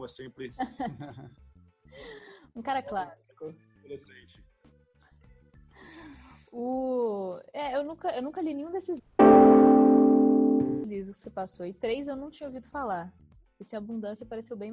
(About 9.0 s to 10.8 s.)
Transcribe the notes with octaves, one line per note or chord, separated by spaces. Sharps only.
A3 C4 D4 G4 A4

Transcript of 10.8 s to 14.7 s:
livros que você passou. E três eu não tinha ouvido falar. Esse Abundância pareceu bem